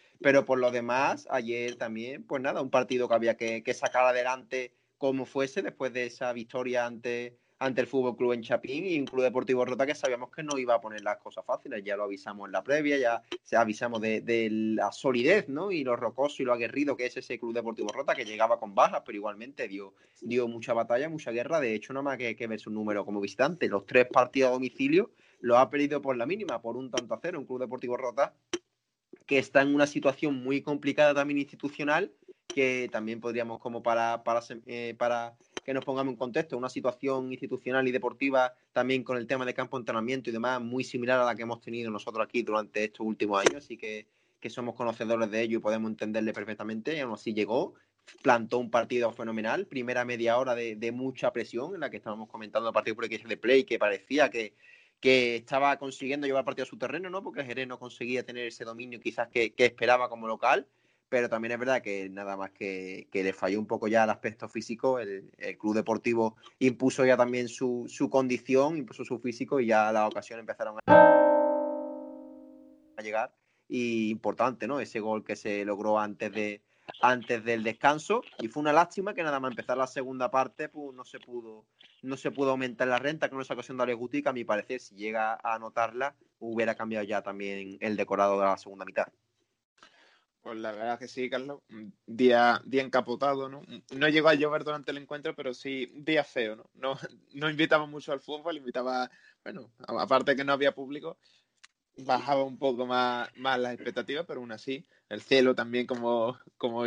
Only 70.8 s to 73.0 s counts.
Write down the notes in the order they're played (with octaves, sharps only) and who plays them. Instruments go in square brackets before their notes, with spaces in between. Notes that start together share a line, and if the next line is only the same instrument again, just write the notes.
[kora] C4 D4 D#4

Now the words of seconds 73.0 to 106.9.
a llegar. Y importante, ¿no? Ese gol que se logró antes de antes del descanso y fue una lástima que nada más empezar la segunda parte pues no se pudo no se pudo aumentar la renta con esa ocasión de Aleguti que a mi parecer si llega a anotarla hubiera cambiado ya también el decorado de la segunda mitad. Pues la verdad que sí, Carlos. Día, día encapotado, ¿no? No llegó a llover durante el encuentro, pero sí, día feo, ¿no? No, no invitaba mucho al fútbol, invitaba, bueno, aparte que no había público, bajaba un poco más, más las expectativas, pero aún así, el cielo también, como, como